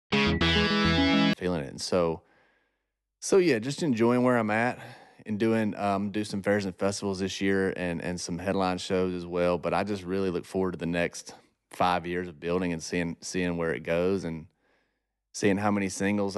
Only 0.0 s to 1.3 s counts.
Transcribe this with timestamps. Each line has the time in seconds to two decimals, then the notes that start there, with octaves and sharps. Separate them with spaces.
0.13 C#3 G#3
0.27 E2
0.41 E2 E3
0.56 G#3
0.70 G#3
0.85 E2
0.98 C#4
1.13 G#3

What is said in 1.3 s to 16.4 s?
feeling it. And so, so yeah, just enjoying where I'm at and doing um, do some fairs and festivals this year and and some headline shows as well. But I just really look forward to the next five years of building and seeing seeing where it goes and seeing how many singles